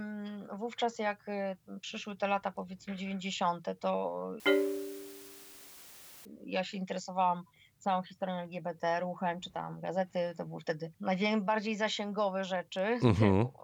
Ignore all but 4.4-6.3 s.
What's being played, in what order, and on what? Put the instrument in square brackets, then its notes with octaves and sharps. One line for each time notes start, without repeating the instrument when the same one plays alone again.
[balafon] D4 G4 C#5 D5